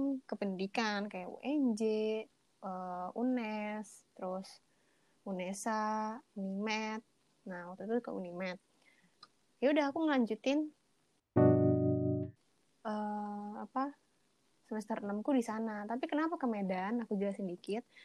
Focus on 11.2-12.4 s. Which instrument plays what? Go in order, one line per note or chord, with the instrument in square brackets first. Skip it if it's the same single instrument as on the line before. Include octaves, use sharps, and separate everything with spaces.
[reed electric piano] G2 B2 F3 D4 F#4 D#5